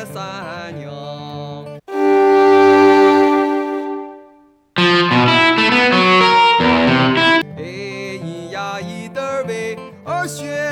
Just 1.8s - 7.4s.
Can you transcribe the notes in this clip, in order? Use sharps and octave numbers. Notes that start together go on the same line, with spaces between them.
D4 G4
F3
B2
E4
A3
B3
F#3
A#4
E2
C3
E4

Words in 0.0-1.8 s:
三娘。